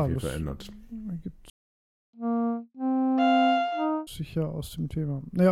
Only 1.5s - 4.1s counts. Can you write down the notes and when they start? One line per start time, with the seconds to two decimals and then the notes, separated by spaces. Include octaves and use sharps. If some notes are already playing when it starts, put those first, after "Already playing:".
2.16 A#3
2.77 C4
3.18 F5
3.75 D#4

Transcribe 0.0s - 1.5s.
so viel verändert. Ergibt